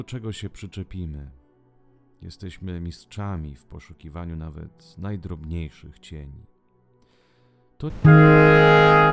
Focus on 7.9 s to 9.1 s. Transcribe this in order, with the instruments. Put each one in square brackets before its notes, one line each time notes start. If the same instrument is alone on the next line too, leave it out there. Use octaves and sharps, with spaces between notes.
[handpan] D#3 [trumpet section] G#3 C4 G#4 F5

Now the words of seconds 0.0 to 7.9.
czego się przyczepimy. Jesteśmy mistrzami w poszukiwaniu nawet najdrobniejszych cieni. To